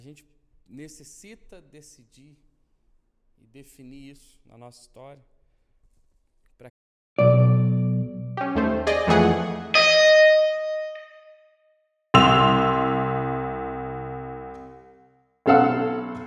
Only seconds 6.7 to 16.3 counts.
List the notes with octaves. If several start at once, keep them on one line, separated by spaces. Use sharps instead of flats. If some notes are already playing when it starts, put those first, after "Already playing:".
B1 D5
C#4 G4
D#2 A3 C5
G#4 D5 D#5
F2 E3 A3 G#4 F#5
D#5
C2 C6 E6 F7
B1 C#4 A4 F5 F#5 E6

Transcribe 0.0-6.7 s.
gente necessita decidir e definir isso na nossa história, para